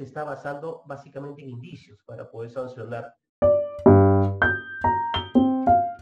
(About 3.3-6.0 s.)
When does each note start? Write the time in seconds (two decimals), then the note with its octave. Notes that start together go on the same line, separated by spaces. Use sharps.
3.42 D5
3.86 G2
4.42 G6
4.84 A#5
5.14 G7
5.35 C4
5.67 F5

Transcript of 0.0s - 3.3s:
está basando básicamente en indicios para poder sancionar